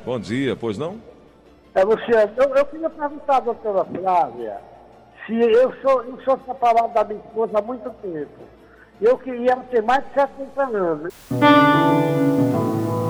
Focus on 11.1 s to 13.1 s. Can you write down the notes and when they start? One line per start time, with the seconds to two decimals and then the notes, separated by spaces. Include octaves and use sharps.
11.31 B2
11.42 C#3 D4
11.58 D3
11.74 E3
11.90 D3
12.15 C#3
12.38 B2
12.54 A2
12.87 E3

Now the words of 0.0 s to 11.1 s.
Bom dia, pois não? É você. Eu, eu queria perguntar à doutora Flávia se eu sou, eu sou separado da minha esposa há muito tempo. Eu queria ter mais de 70 anos.